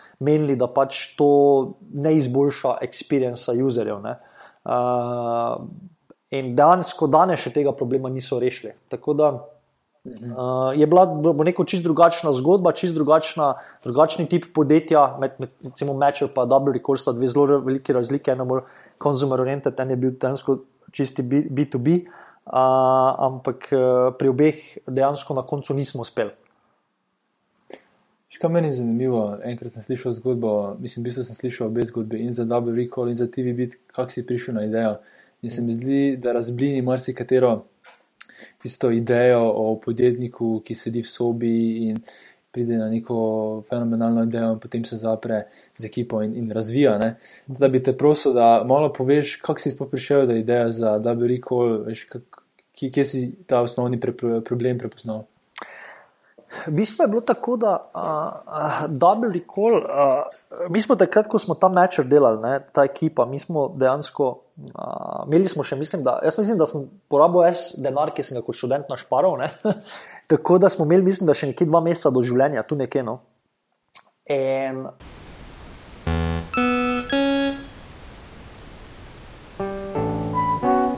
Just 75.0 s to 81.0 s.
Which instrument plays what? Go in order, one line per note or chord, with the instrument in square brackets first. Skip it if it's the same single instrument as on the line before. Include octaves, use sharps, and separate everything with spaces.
[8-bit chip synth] E2
B3 E6
C#4 G#6
[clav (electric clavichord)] G3
A1 D4 A4
[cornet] B5
[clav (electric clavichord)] B3 C#4 [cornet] F#4